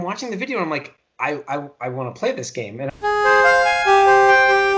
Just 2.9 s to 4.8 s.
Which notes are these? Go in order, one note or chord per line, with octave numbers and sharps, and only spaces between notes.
G#4
C5
F5
G#5
G4
C5
G5
G4